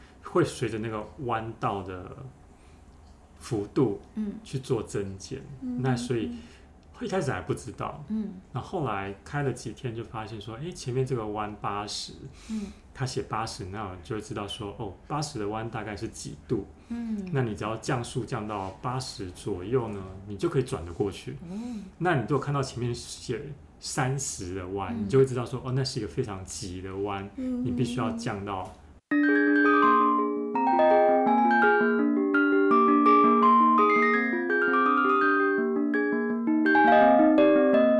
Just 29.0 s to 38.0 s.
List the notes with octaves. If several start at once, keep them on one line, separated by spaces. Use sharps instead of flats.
D4 A#6
G6
G#4
G#6
D4
G6
G#4 D#6
D6
A#3 C6
D4
G#4
A#3
C4 A#5
G5
F4
D#5
G#4 G5
C4
A#3 G#5
G#5
F4
G6
G#4 F6
A#3
D4
G4
D4 F6
G4
A#3 D6
D4
G#4 D6
A#3
A#3 C6
D#4
G#4 D#6
C7
A#3
A#6
C4 G#6
F4
G#4 G6
F6
C4
D6
D4 D#6
F6
G4 D#6
D4 G6
G4
A#3
D4
G#4 G#6
A#3
A#3
D#4
G4 G6
G#5
A#3 F5
D#5
C4
D#4
G4 D5
C4
A#3 D#5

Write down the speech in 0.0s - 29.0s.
会随着那个弯道的。幅度，嗯，去做增减，嗯、那所以一开始还不知道，嗯，然后后来开了几天就发现说，哎、欸，前面这个弯八十，嗯，他写八十，那我就会知道说，哦，八十的弯大概是几度，嗯，那你只要降速降到八十左右呢，你就可以转得过去，嗯，那你如果看到前面写三十的弯，嗯、你就会知道说，哦，那是一个非常急的弯，嗯，你必须要降到。